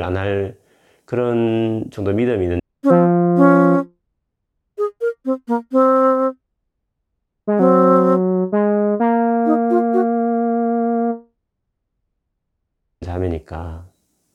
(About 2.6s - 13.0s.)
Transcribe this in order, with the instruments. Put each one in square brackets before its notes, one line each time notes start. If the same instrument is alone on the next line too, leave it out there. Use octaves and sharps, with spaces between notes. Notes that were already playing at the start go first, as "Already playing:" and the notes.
[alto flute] C#4
[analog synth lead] F3 [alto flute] C4
[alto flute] C#4
G#4
A#4
C4
A#3
C4
[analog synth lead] G#3
[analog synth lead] F#3 [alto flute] C4
[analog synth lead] G#3
A#3
[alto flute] D#4
F4
F#4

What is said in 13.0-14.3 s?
자매니까